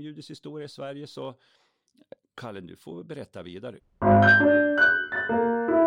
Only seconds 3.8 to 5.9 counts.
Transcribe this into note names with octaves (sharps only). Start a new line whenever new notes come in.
G#1
G6
D4
F#6
A6
A#3
E4